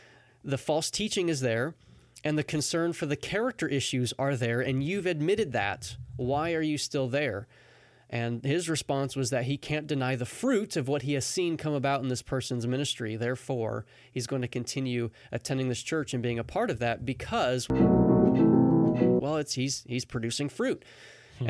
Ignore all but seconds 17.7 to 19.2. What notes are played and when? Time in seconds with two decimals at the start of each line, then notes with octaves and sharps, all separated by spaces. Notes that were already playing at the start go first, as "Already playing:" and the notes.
Already playing: C2
17.78 B2 F#3 A3
17.93 C2
18.08 B2 F#3 A3
18.23 C3
18.38 E3 A3
18.53 C3
18.68 E3 A3
18.83 B2
18.99 F#3 B3 F#4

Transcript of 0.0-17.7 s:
The false teaching is there, and the concern for the character issues are there, and you've admitted that. Why are you still there? And his response was that he can't deny the fruit of what he has seen come about in this person's ministry. Therefore, he's going to continue attending this church and being a part of that because,